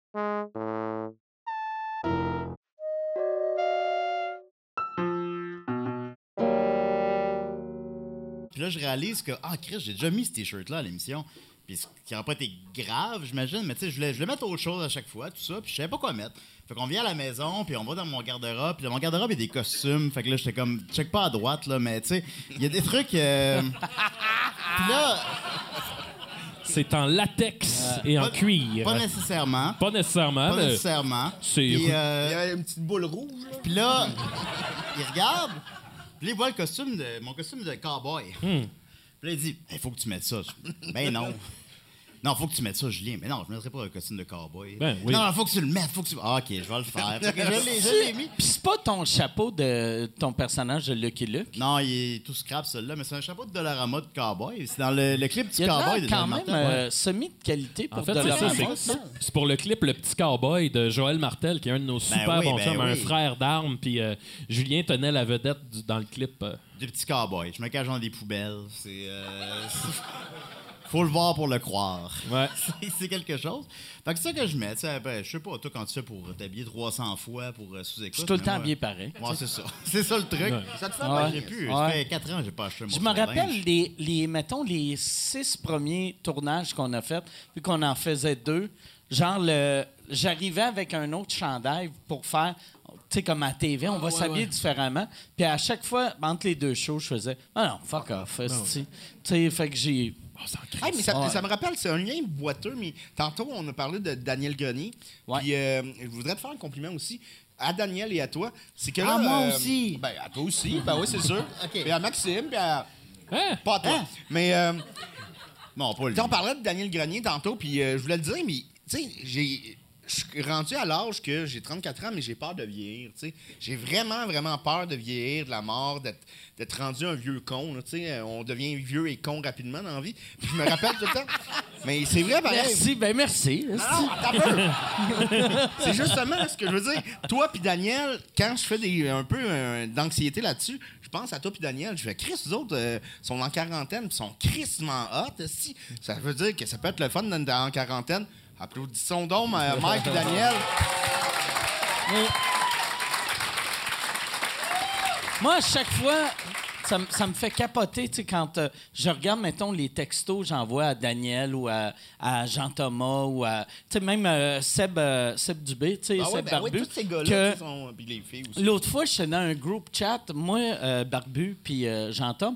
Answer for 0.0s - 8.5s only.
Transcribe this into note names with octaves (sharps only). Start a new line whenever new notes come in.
G#3
A2
A5
F1 E4 A#4
D#5
F#4 C#5 D5
F5
E6
F3
B2
B2
D#2 F#3 G3 A#3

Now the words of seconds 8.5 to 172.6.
Puis là, je réalise que, ah, Chris, j'ai déjà mis ce t-shirt-là à l'émission. Puis ce qui n'aurait pas été grave, j'imagine, mais tu sais, je voulais, je voulais mettre autre chose à chaque fois, tout ça, puis je savais pas quoi mettre. Fait qu'on vient à la maison, puis on va dans mon garde-robe, puis dans mon garde-robe, il y a des costumes. Fait que là, j'étais comme, check pas à droite, là, mais tu sais, il y a des trucs. euh, Puis là, C'est en latex et en pas- cuir. pas nécessairement. Pas nécessairement. Pas mais- nécessairement. c'est- Puis, euh, Il y a une petite boule rouge, là. Puis là, il regarde, puis là, il voit le costume de, mon costume de cowboy. Hmm. Puis là, il dit, il faut que tu mettes ça. Je- Ben non. Non, faut que tu mettes ça, Julien. Mais non, je ne mettrai pas un costume de cowboy. Ben oui. Non, faut que tu le mettes. Faut que tu... Ah, ok, je vais le faire. Je l'ai- je l'ai mis. Puis c'est pas ton chapeau de ton personnage de Lucky Luke? Non, il est tout scrap, celui-là, mais c'est un chapeau de Dollarama de cowboy. C'est dans le, le clip du Il cowboy de quand même euh, semi de qualité pour En fait, de c'est pour le clip Le Petit Cowboy de Joël Martel, qui est un de nos super oui, bons ben chums, un oui. frère d'armes. Puis euh, Julien tenait la vedette du- dans le clip. euh. Du petit cowboy. Je me cache dans des poubelles. C'est. Faut le voir pour le croire. Ouais. C'est- quelque chose. Fait que c'est ça que je mets. tu sais, ben, je sais pas, toi, quand tu fais pour t'habiller 300 fois pour euh, sous-écoute. Je suis tout le temps moi- habillé pareil. Ouais, c'est ça. C'est ça le truc. Ouais. Ça te fait J'ai plus. Ça fait 4 ans que j'ai pas acheté mon Je me rappelle les, les, mettons, les six premiers tournages qu'on a fait, puis qu'on en faisait deux. Genre, le, j'arrivais avec un autre chandail pour faire, tu sais, comme à TV, on va s'habiller différemment. Puis à chaque fois, entre les deux shows, je faisais, ah non, fuck off, esti. Tu sais, fait que j'ai. Hey, mais ça, me rappelle, c'est un lien boiteux, mais tantôt, on a parlé de Daniel Grenier. Ouais. Puis, euh, je voudrais te faire un compliment aussi à Daniel et à toi. C'est que là, moi euh, aussi. Ben, à toi aussi. Ben oui, c'est sûr. OK. Puis à Maxime, puis à. Hein? Pas à toi. Hein? Mais, euh, Non, pas lui. on parlait de Daniel Grenier tantôt, puis euh, je voulais le dire, mais, tu sais, j'ai. Je suis rendu à l'âge que j'ai 34 ans, mais j'ai peur de vieillir. J'ai vraiment, vraiment peur de vieillir, de la mort, d'être rendu un vieux con. là. Euh, On devient vieux et con rapidement dans la vie. Puis je me rappelle tout le temps. Mais c'est vrai, pareil. Merci, ben merci. Non, peu. c'est justement ce que je veux dire. Toi puis Daniel, quand je fais des, un peu euh, d'anxiété là-dessus, je pense à toi puis Daniel. Je fais, Chris, les autres euh, sont en quarantaine puis sont crissement hot. Si. Ça veut dire que ça peut être le fun d'être en quarantaine. Applaudissons donc euh, Mike et Daniel. Moi, à chaque fois, ça, me- ça me fait capoter, tu sais, quand euh, je regarde, mettons, les textos que j'envoie à Daniel ou à, à Jean-Thomas ou à, tu sais, même euh, Seb, euh, Seb Dubé, tu sais, Ah ouais, Seb ben ouais, Barbu. tous ces gars-là sont. Puis les filles aussi. L'autre fois, j'étais dans un groupe chat, moi, Barbu, puis Jean-Tom.